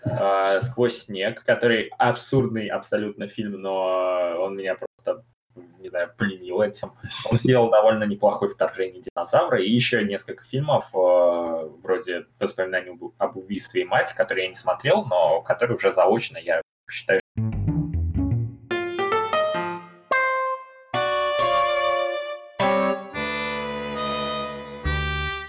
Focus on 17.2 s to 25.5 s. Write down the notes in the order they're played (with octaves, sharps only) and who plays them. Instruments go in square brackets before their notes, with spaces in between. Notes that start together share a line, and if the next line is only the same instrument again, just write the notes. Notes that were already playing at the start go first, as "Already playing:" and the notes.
[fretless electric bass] A2
G1
D2 D#3 E3 D4
E2
C#2 F#2 F3 C#4
A#2
[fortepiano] F4
G4
A4
D#5
F3
[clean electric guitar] C5
[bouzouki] F#4 [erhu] D5
[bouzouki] F4 C#5
[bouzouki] G3 C4 [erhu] C#5
[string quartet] D2 B4 [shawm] D4
[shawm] D#5
[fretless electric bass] D2 [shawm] G4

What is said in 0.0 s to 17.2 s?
э, Сквозь снег, который абсурдный абсолютно фильм, но он меня просто не знаю, пленил этим. Он сделал довольно неплохое вторжение динозавра и еще несколько фильмов э, вроде «Воспоминаний об убийстве и мать», которые я не смотрел, но которые уже заочно я считаю,